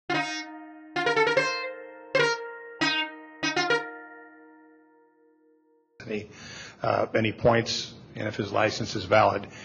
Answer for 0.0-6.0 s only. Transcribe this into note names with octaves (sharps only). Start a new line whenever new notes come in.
F4
D#4
F4
A#4
A4
A#4
C5
C5
A#4
D#4
D#4
F4
A#4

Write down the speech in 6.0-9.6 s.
any uh, any points and if his license is valid.